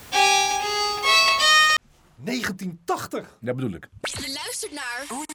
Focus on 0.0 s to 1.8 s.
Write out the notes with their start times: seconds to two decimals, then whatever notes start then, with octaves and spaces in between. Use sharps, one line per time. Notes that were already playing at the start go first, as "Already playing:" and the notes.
0.12 G4 G#5
0.61 G#4
1.03 E5 C#6
1.40 D#5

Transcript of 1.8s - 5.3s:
1980. Dat bedoel ik. Je luistert naar